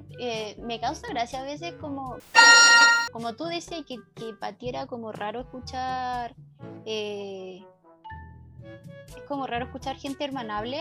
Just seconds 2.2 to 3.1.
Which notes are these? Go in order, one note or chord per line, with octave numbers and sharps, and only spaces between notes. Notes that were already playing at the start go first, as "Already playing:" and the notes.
A#5 F6